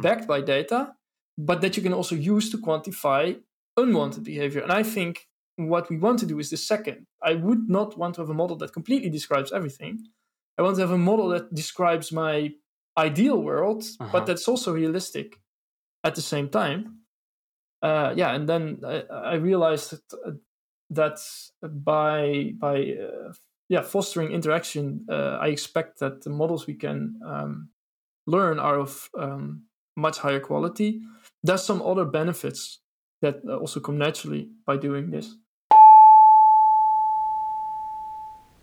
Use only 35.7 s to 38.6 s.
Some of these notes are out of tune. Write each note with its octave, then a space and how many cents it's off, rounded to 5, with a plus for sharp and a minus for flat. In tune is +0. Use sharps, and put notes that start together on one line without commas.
A5 -25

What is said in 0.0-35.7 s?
backed by data, but that you can also use to quantify unwanted behavior. And I think what we want to do is the second. I would not want to have a model that completely describes everything. I want to have a model that describes my ideal world, Uh-huh. but that's also realistic at the same time. uh, yeah, and then I, I realized that, that by by uh, yeah fostering interaction, uh, I expect that the models we can um, learn are of um, much higher quality. There's some other benefits that also come naturally by doing this.